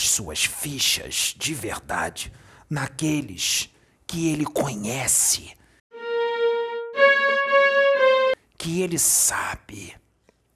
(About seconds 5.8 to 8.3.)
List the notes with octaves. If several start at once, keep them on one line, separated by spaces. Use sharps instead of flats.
A#4
C#5
C#5
C5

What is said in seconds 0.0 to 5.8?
as suas fichas de verdade naqueles que ele conhece,